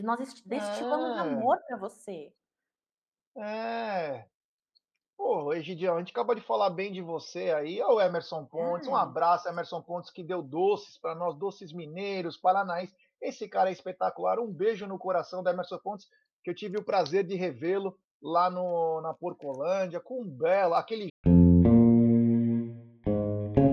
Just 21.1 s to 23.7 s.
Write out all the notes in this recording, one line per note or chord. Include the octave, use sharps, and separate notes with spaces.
F2
A#2
G#2
C#3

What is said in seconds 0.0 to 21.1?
Nós destilamos é. amor para você. É. Pô, Egidião, a gente acabou de falar bem de você aí. Olha o Emerson Pontes. Um hum. abraço, Emerson Pontes, que deu doces para nós, doces mineiros, paranaenses. Esse cara é espetacular. Um beijo no coração do Emerson Pontes, que eu tive o prazer de revê-lo lá no, na Porcolândia, com um belo, aquele